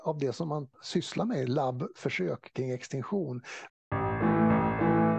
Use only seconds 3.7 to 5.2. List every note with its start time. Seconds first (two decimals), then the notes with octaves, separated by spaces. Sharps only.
3.92 A1
4.21 A2 E3 A3
4.50 A1
4.79 A2 E3 A3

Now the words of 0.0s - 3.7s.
av det som man sysslar med i labbförsök kring extinktion